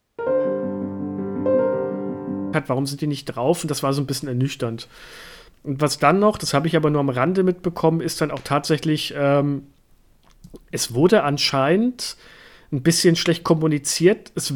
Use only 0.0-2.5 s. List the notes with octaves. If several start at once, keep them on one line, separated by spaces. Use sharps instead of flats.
A#4
D3 C5
G3
G2
G2
D3
G3
G2
C5
G2 A#4
D3 G4
G3
G2
G2